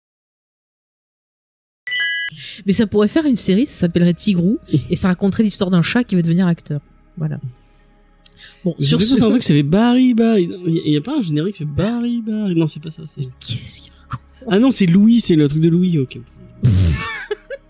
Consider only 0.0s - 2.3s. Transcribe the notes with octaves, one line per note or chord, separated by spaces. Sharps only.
G#6 B6 F#7 G7